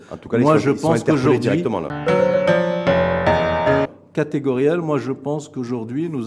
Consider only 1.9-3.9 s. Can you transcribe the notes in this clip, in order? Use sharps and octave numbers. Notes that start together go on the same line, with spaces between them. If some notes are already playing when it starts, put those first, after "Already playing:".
Already playing: D#2 D3
F#3 B4
C5
C#5
F3 D5
F1 C#5
E2 D#5
C#3 D#5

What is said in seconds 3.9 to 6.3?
catégorielles, moi, je pense qu'aujourd'hui, nous